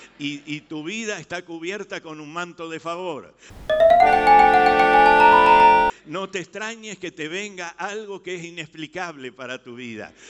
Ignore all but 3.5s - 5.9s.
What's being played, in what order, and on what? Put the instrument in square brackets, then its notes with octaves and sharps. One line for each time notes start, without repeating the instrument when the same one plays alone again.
[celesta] D#5
E5
F5
[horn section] F3 A3 D4 G4 [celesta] F#5
[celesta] G5
G#5
G5
F#5
G5
G5
G#5
A5
A#5
B5
A#5
A#5